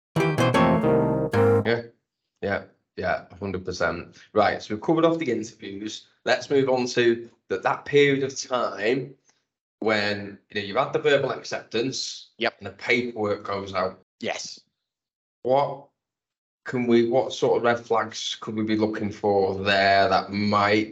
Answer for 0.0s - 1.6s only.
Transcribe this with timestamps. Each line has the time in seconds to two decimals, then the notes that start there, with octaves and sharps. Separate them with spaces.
0.16 D#3 E3 G4
0.38 B2 E3 C5
0.54 F2 C3 E3 A3 A#3 C4 C#5
0.83 C2 D#3 A#4
1.33 G#2 A#3 C4 A#4